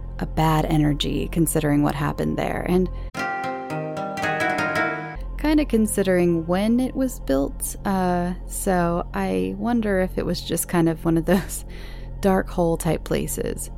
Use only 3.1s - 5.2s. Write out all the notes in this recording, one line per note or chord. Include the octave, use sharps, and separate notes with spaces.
C4 F4 G4
C4
D#3
G3
G4
D#3 F#4 G#4
E4 F#4
D4
D#4 F4
A#3 E4 F#4